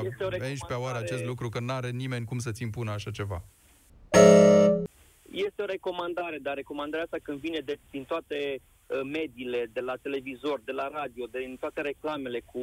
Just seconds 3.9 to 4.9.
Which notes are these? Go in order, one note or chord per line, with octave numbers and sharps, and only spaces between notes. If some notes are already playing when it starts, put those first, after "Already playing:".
G#2 F3 G#4 A#4 C#5 D5 E5